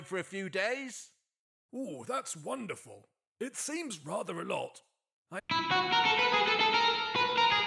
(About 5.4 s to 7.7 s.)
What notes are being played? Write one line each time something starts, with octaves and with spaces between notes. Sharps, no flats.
E4
F#4
A#4
A4
B4
G#4
A4
A4
A#4
B4
A#4
G#4